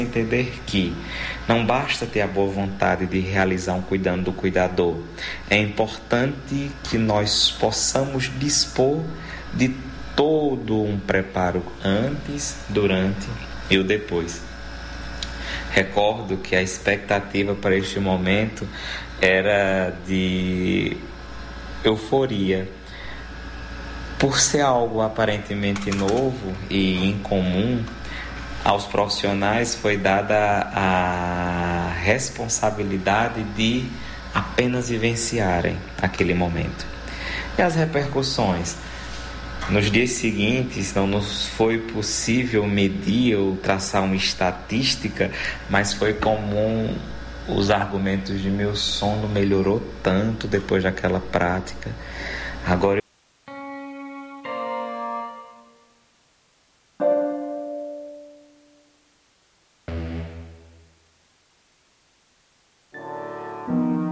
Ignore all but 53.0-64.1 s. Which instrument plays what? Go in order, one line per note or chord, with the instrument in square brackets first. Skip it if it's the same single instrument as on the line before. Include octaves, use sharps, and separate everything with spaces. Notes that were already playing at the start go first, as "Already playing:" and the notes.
[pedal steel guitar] C#4
[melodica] A#3 D5 [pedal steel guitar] C5 A#5
[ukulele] D4 C5 D5 F5
[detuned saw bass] E2
[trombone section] F#2 A2 D3 [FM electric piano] A6
[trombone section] D#3 [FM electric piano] F3 B3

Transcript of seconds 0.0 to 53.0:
entender que não basta ter a boa vontade de realizar um cuidando do cuidador. É importante que nós possamos dispor de todo um preparo antes, durante e o depois. Recordo que a expectativa para este momento era de euforia por ser algo aparentemente novo e incomum, aos profissionais foi dada a responsabilidade de apenas vivenciarem aquele momento. E as repercussões? Nos dias seguintes não nos foi possível medir ou traçar uma estatística, mas foi comum os argumentos de meu sono melhorou tanto depois daquela prática. Agora